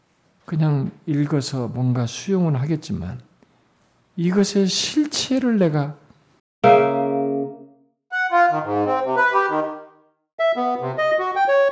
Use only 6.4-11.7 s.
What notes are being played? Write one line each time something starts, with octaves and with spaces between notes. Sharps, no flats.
C#3 A#3 A#4 E5
F#5
F4
D#3
G#2
C4
C3
B4
G4
D#3
E5
B3
C3
D#5
F#4
G5
C#5